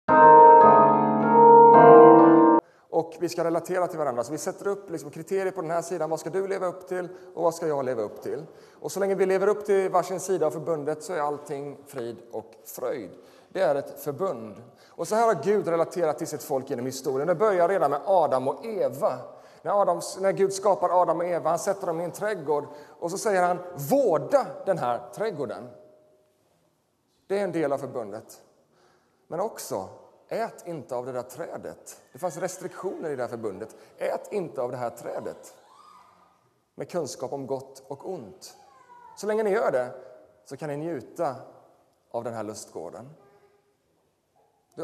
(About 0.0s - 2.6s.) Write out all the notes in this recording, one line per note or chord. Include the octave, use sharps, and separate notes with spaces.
C4 D#4 A4 A#4
D3 A3 G#4
A4 A#4
D#3 E3 A#3 C4
D4